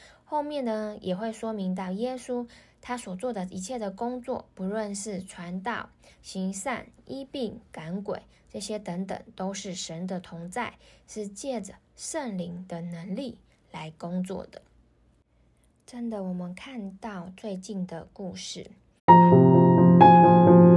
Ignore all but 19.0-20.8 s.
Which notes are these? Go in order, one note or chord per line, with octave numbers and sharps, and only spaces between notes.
F3 A#5
C3
F3
F3
F3 G#5
F3
F3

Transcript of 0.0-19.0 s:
后面呢，也会说明到耶稣他所做的一切的工作，不论是传道、行善、医病、赶鬼这些等等，都是神的同在，是借着圣灵的能力来工作的。真的，我们看到最近的故事，